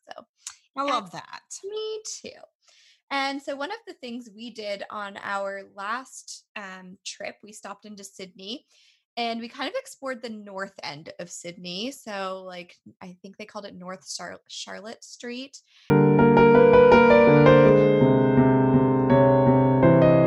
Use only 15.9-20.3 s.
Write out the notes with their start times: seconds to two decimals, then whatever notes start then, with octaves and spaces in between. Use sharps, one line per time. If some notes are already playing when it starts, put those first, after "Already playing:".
Already playing: D3 G3 A#3 A#4
16.18 A#3 A#4
16.37 A#4
16.54 A#3 B4
16.73 B4
16.92 A#3 A#4
17.10 D5
17.27 D3
17.46 C5
17.64 G#3
18.01 C3
18.37 C3
18.74 C3
19.10 C3 C#5
19.46 C3
19.83 E3 C5
20.02 D#5